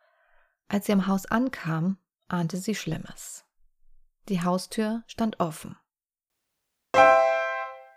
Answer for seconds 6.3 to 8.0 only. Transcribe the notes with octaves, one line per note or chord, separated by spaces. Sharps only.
C5 E5 G5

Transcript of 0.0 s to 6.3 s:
Als sie am Haus ankam, ahnte sie Schlimmes. Die Haustür stand offen.